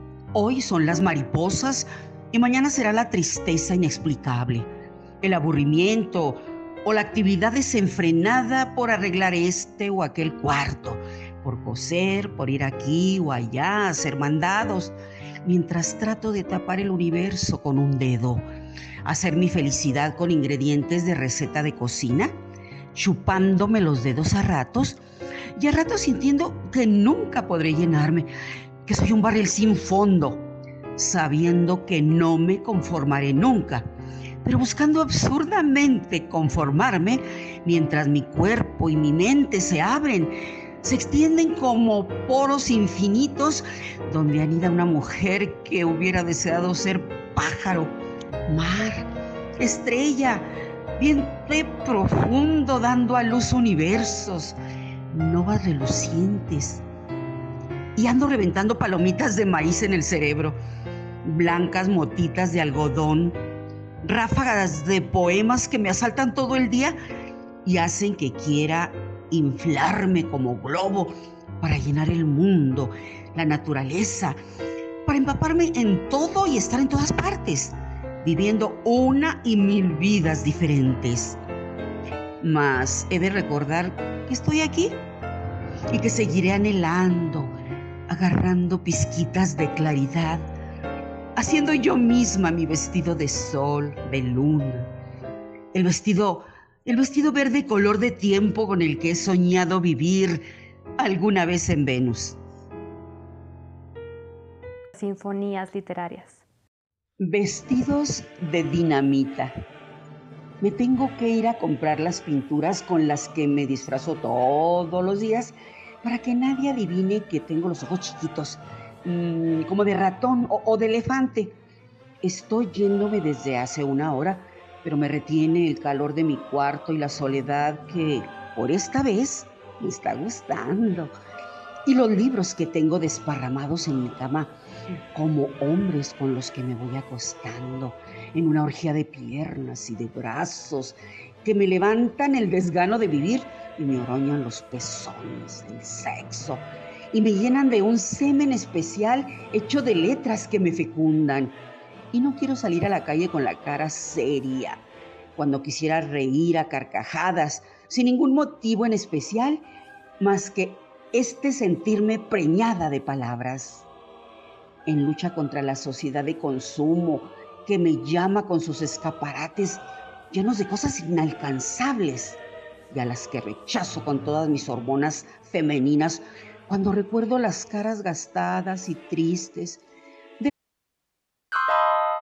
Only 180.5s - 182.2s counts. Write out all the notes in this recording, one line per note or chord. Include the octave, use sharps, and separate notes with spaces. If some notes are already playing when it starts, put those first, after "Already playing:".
C6 C#6 D#6 E6 F#6 G6
D#5 F5 A5 B5 D#6 E6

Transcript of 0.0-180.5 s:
Hoy son las mariposas y mañana será la tristeza inexplicable, el aburrimiento o la actividad desenfrenada por arreglar este o aquel cuarto, por coser, por ir aquí o allá, hacer mandados, mientras trato de tapar el universo con un dedo, hacer mi felicidad con ingredientes de receta de cocina, chupándome los dedos a ratos y a ratos sintiendo que nunca podré llenarme, que soy un barril sin fondo, sabiendo que no me conformaré nunca pero buscando absurdamente conformarme mientras mi cuerpo y mi mente se abren se extienden como poros infinitos donde anida una mujer que hubiera deseado ser pájaro, mar, estrella, vientre profundo dando a luz universos, novas relucientes. Y ando reventando palomitas de maíz en el cerebro, blancas motitas de algodón, ráfagas de poemas que me asaltan todo el día y hacen que quiera inflarme como globo para llenar el mundo, la naturaleza, para empaparme en todo y estar en todas partes, viviendo una y mil vidas diferentes. Mas he de recordar que estoy aquí y que seguiré anhelando, agarrando pizquitas de claridad, haciendo yo misma mi vestido de sol, de luna, el vestido el vestido verde color de tiempo con el que he soñado vivir alguna vez en Venus. Sinfonías literarias. Vestidos de dinamita. Me tengo que ir a comprar las pinturas con las que me disfrazo todos los días para que nadie adivine que tengo los ojos chiquitos, mm, como de ratón o, de elefante. Estoy yéndome desde hace una hora pero me retiene el calor de mi cuarto y la soledad que por esta vez me está gustando. Y los libros que tengo desparramados en mi cama como hombres con los que me voy acostando en una orgía de piernas y de brazos que me levantan el desgano de vivir y me oroñan los pezones del sexo y me llenan de un semen especial hecho de letras que me fecundan y no quiero salir a la calle con la cara seria, cuando quisiera reír a carcajadas, sin ningún motivo en especial, más que este sentirme preñada de palabras. En lucha contra la sociedad de consumo que me llama con sus escaparates llenos de cosas inalcanzables y a las que rechazo con todas mis hormonas femeninas cuando recuerdo las caras gastadas y tristes de